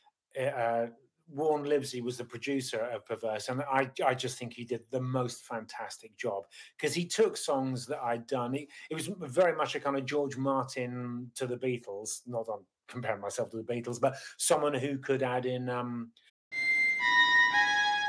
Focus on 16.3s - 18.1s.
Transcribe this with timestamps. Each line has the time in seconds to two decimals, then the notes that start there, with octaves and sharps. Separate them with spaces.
16.53 C7
17.00 B5 A#6
17.51 G#5